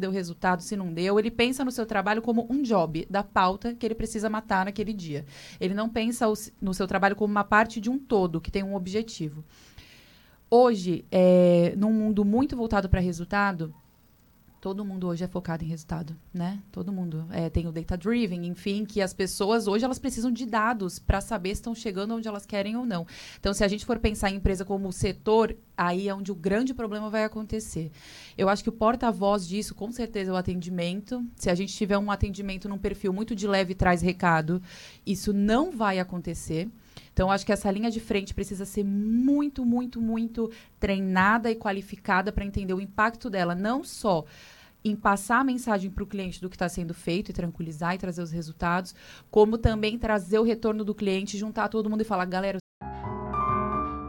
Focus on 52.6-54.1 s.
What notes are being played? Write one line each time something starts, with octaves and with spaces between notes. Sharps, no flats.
C2 G#5
B2 G#3 B5
C2
D6
C6
B2 G#3 D6
D2 D6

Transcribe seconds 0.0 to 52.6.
deu resultado, se não deu. Ele pensa no seu trabalho como um job da pauta que ele precisa matar naquele dia. Ele não pensa no seu trabalho como uma parte de um todo, que tem um objetivo. Hoje, é, num mundo muito voltado para resultado, todo mundo hoje é focado em resultado, né? Todo mundo é, tem o data driven, enfim, que as pessoas hoje elas precisam de dados para saber se estão chegando onde elas querem ou não. Então, se a gente for pensar em empresa como setor, aí é onde o grande problema vai acontecer. Eu acho que o porta-voz disso, com certeza, é o atendimento. Se a gente tiver um atendimento num perfil muito de leve traz recado, isso não vai acontecer. Então, acho que essa linha de frente precisa ser muito, muito, muito treinada e qualificada para entender o impacto dela, não só em passar a mensagem para o cliente do que está sendo feito e tranquilizar e trazer os resultados, como também trazer o retorno do cliente, juntar todo mundo e falar, galera, é o